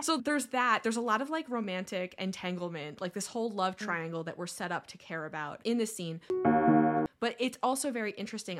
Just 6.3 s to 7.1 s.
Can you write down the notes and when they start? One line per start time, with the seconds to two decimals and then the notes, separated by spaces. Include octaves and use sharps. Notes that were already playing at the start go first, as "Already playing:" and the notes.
Already playing: F#4
6.45 D#2
6.67 D#3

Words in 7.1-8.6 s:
But it's also very interesting.